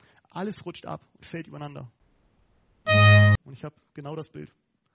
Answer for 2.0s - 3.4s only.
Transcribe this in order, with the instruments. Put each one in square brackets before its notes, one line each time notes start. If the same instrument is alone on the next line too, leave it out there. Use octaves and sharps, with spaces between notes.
[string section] G#2 [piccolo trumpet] D#5